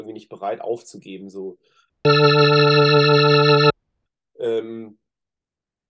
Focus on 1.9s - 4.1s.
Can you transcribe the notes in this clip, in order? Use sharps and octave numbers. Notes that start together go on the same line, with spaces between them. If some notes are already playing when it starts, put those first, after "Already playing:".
D3 A4 E6 F6